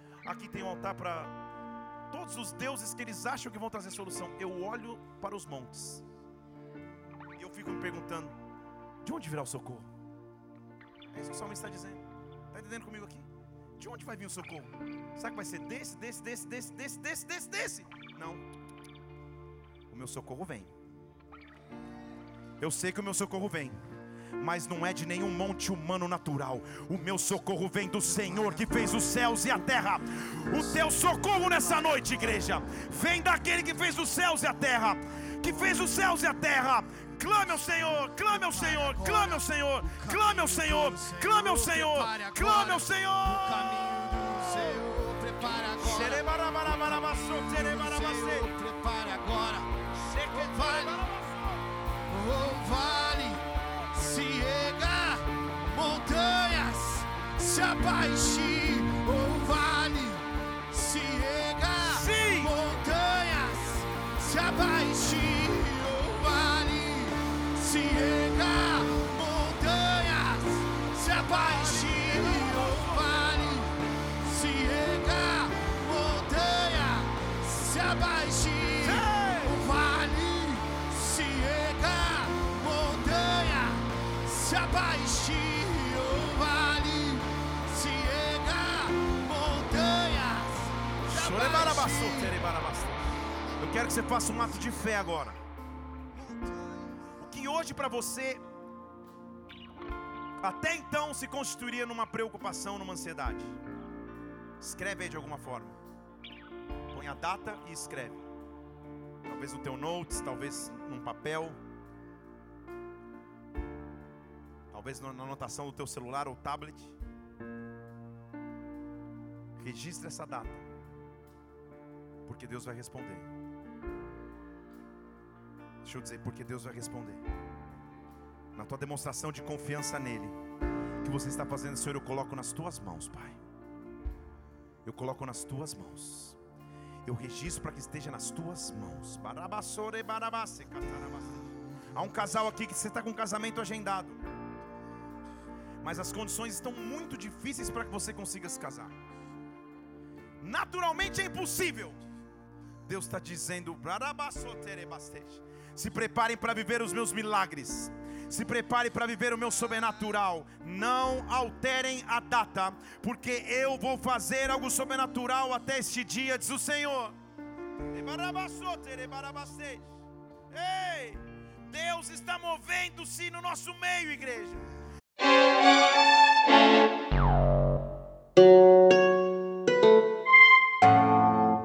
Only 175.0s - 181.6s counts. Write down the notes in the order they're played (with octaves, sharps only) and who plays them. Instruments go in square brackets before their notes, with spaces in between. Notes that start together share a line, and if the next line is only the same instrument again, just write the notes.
[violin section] C#4 G4 C5 D5
C#4 F#5 D6
A5
A3 C#4 D4 F4
[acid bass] F#1
[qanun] F#3
C#5
B4
A3
[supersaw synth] C6
[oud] F2 A2 C#4 [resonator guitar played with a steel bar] F#5